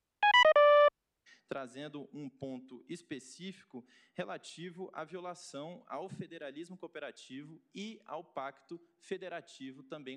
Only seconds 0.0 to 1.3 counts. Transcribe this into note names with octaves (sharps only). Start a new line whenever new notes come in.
G#5
B5
D#5
D5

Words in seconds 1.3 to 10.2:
trazendo um ponto específico relativo à violação ao federalismo cooperativo e ao pacto federativo, também